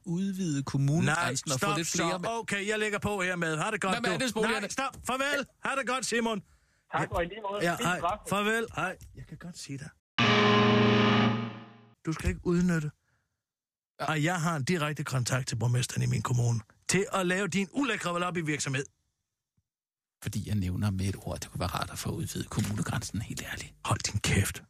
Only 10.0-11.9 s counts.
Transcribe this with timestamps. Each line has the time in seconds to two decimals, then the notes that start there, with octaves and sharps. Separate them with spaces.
10.19 A#2 G#3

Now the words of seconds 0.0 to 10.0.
udvide Nej, kommunegrænsen og få lidt flere... så. Okay, jeg lægger på her med. Har det godt, Hvad med du. Nej, stop. Farvel. Har det godt, Simon. Tak, og i lige måde. Ja, hej. Farvel. Hej. Jeg kan godt sige dig.